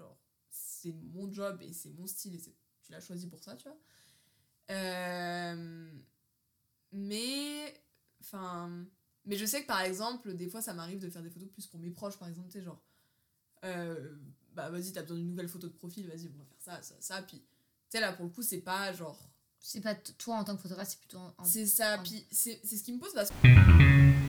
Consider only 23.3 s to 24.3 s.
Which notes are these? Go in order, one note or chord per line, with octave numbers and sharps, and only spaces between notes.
B2
F#2
E2
C#3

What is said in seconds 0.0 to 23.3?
genre c'est mon job et c'est mon style et tu l'as choisi pour ça, tu vois. Euh, mais, enfin, mais je sais que par exemple, des fois ça m'arrive de faire des photos plus pour mes proches, par exemple, tu sais, genre, euh, bah vas-y, t'as besoin d'une nouvelle photo de profil, vas-y, on va faire ça, ça, ça. Puis, tu sais, là pour le coup, c'est pas genre. C'est pas toi en tant que photographe, c'est plutôt. C'est ça, puis c'est ce qui me pose